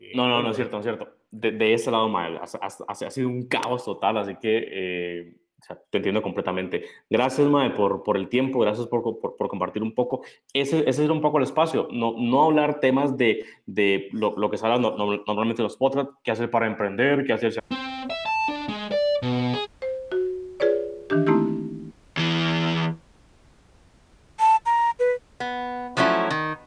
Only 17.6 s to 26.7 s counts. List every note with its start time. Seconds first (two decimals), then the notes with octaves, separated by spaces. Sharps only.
17.71 C4
18.10 E5
18.26 A5
18.48 D4
18.68 G#3
18.92 D5
19.22 B2
19.54 G#4
19.82 C5
20.12 F#4
20.60 F4 G#4 B4 C#5 D5
21.10 D#3 E3 D4 G4
21.27 A3 A#3 C4 D#4 E4 G4
22.17 E2 E3
24.40 A5
24.66 A#5
24.99 B4
25.40 B3
25.97 F3 F#3 A3 C#4 E4
26.30 D#3